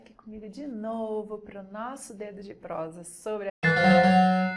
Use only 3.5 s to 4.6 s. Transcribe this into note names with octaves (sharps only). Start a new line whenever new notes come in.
E3 F#6 A6 C7 E7
F3
F#3
F3
F#3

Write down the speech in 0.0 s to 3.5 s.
aqui comigo de novo para o nosso dedo de prosa sobre